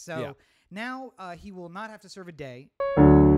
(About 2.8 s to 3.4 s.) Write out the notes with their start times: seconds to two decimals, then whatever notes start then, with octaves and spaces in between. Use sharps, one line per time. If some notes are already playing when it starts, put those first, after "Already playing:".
Already playing: C#5
2.97 D2 D3 F#3